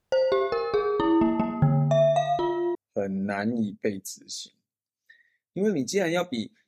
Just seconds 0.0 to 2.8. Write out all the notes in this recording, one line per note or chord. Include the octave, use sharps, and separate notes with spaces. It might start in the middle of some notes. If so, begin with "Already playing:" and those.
C5
G4
A#4
G#4
E4
A#3
A#3
D3
E5
F5
F4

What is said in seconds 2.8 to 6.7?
很难以被执行。因为你既然要比